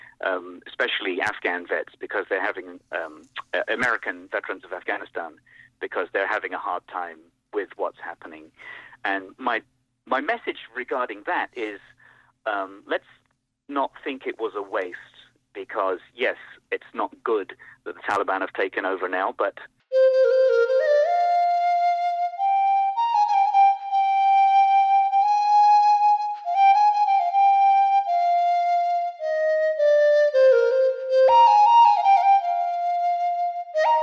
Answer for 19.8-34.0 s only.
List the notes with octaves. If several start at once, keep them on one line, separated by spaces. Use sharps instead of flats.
C5
C5
A#4
C5
A#4
C5
D#5
D5
F5
G5
A#5
G#5
G#5
G5
G#5
G5
G5
G5
G#5
F5
G5
G#5
G#5
G5
F5
G5
F5
D#5
D5
C5
A#4
C5
C5
A#5
G#5
A#5
G#5
F5
G5
F5
G5
F5
D#5
A#5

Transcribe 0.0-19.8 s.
um, especially Afghan vets, because they're having um, uh, American veterans of Afghanistan, because they're having a hard time with what's happening. And my my message regarding that is, um, let's not think it was a waste because, yes, it's not good that the Taliban have taken over now, but